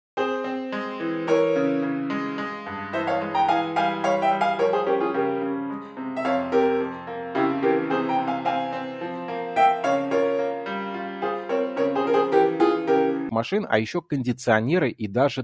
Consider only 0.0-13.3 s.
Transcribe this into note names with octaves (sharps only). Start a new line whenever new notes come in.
C4 G#4 C5
C4
G#3
E3
E3 A#4 C#5
C#3
C#3
G#3
G#3
G2
E3 C5 E5
C#5 F5
G#3
G5 A#5
E3 F5 G#5
G3 F5 G#5
G3 C#5 F5
E5 G5
G3
F5 G#5
F3 A#4 C#5
G#4 C5
C#4 G4 A#4
F4 G#4
C#3 G4 A#4
C#3
G#3
C3
E5
F2 C#5 F5
C3 G4 A#4
F2
A#3
C#3 E4 G4
E3 G4 A#4
C3 G#4 C5
G5 A#5
C3
F5 G#5
C4 F5 G#5
C4
F3
A#3
A#3 E5 G5
C#3 C#5 F5
F4 A#4 C#5
A#3
G3
F4
F4 G#4 C5
C4 A#4 C#5
C#3 A#4 C#5
G#4 C5
F3 A#4
G#4 C5
E3 G4 A#4
E3 F4 G#4
C#3 G4 A#4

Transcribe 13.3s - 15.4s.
машин, а еще кондиционеры и даже